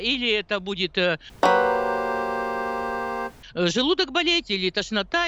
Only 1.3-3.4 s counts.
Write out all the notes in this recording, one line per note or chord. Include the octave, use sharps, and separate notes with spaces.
F#3 A#3 G4 B4 C5